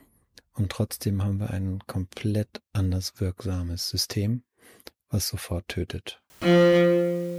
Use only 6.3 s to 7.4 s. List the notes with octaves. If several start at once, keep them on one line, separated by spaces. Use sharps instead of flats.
F3